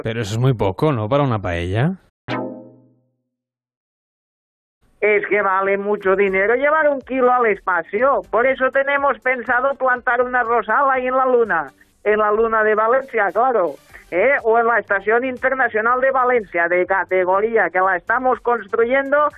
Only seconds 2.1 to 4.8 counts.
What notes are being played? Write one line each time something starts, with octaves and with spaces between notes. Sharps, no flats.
B2 G#3 C4 D#4 E4 A4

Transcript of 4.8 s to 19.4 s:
Es que vale mucho dinero llevar un kilo al espacio. Por eso tenemos pensado plantar una rosal ahí en la luna. En la luna de Valencia, claro. ¿eh? O en la Estación Internacional de Valencia, de categoría, que la estamos construyendo